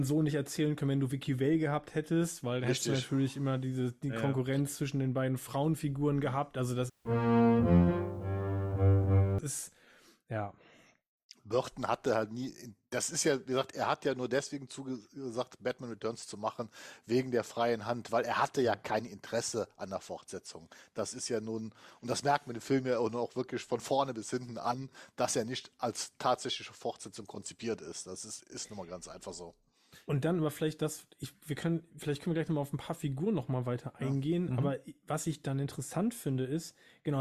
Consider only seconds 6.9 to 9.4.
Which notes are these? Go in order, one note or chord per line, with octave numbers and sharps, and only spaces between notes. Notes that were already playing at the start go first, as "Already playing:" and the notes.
A#2 A#3
F2 F3
G2
G2
G2
G2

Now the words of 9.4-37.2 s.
ist, ja. Burton hatte halt nie, das ist ja, wie gesagt, er hat ja nur deswegen zugesagt, Batman Returns zu machen, wegen der freien Hand, weil er hatte ja kein Interesse an der Fortsetzung. Das ist ja nun, und das merkt man im Film ja auch wirklich von vorne bis hinten an, dass er nicht als tatsächliche Fortsetzung konzipiert ist. Das ist, ist nun mal ganz einfach so. Und dann aber vielleicht das, ich, wir können, vielleicht können wir gleich nochmal auf ein paar Figuren nochmal weiter eingehen. Mhm. Aber was ich dann interessant finde, ist, genau,